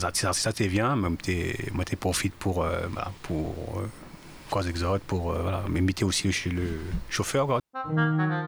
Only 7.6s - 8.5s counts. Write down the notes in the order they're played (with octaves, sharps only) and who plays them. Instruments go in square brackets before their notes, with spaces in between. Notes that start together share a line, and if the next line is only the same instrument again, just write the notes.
[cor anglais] C4
[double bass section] D#3
[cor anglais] A#3
F#3
F3